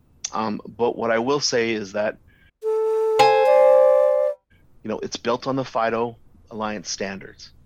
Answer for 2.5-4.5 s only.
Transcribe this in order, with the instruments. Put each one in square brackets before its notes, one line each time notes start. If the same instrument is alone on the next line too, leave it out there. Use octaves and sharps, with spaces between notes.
[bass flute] A4
[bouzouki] C5 G#5
[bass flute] D5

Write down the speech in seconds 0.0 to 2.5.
Um, but what I will say is that,